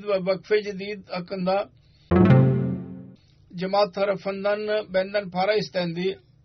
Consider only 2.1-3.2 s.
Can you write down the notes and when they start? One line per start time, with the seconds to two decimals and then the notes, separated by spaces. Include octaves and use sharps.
2.11 F2
2.16 F#3
2.20 G#2
2.25 A3
2.30 C3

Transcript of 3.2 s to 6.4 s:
cemaat tarafından benden para istendi.